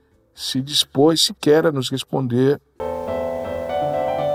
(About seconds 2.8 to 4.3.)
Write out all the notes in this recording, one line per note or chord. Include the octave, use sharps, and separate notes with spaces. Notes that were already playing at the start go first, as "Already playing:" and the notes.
Already playing: E2 A4 C5
E2 C5 E5
E2 C5 E5
D5 F#5
D3
C5 E5
G5
D3 D5 F#5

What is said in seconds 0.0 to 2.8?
se dispôs sequer a nos responder,